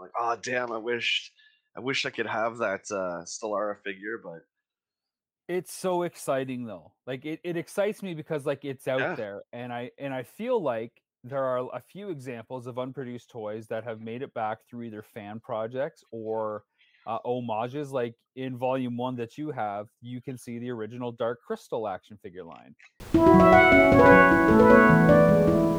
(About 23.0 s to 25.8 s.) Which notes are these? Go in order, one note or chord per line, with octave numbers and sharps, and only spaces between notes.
E4
F#4
F#3
E5
F#3 F#5
C#4 E5
C#4 C#5
B4
C#5
F#3
E4
A3 A4
B4
B3 C#5
E3
D4 D5
G#3
E4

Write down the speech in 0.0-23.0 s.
like, oh damn, I wish I wish I could have that uh, Stellara figure, but it's so exciting though. Like it, it excites me because like it's out yeah. there, and I and I feel like there are a few examples of unproduced toys that have made it back through either fan projects or uh, homages. Like in volume one that you have, you can see the original Dark Crystal action figure line.